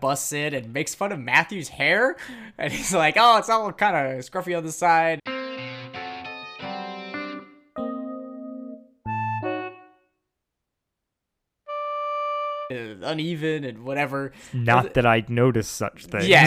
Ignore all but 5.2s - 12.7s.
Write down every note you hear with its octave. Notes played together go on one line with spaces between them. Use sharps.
A#3 C4
B2
F2 F#4 A4 C#5
A4 D#5
F#3 G3 C4 B4
D4
A#3 C4 D#5
A2 A5
D#4 F#4 C#5
D5